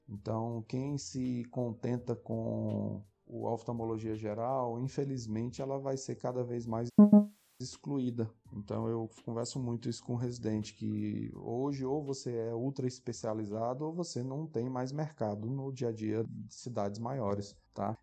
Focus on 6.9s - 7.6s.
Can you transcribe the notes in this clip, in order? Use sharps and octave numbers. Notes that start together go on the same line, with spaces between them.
G#3
G#3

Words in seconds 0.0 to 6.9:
Então, quem se contenta com o oftalmologia geral, infelizmente, ela vai ser cada vez mais